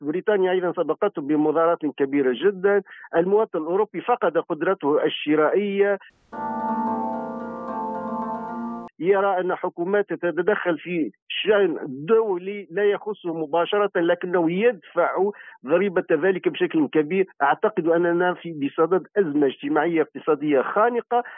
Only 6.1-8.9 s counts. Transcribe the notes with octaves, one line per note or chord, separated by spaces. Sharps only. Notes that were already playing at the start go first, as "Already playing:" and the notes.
A2 E3 G3 A#3 D4
A#3 D4
A3
A#3
A2 E3 G3 A3 C4
A#3
A2 F3 A#3
A3 C4
A2 F3 A#3
A3
A3
A#3
A#2 F3 A#3